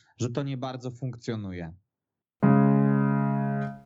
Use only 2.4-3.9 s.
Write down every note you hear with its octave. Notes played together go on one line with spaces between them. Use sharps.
C#3 G#3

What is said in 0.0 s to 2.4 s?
że to nie bardzo funkcjonuje.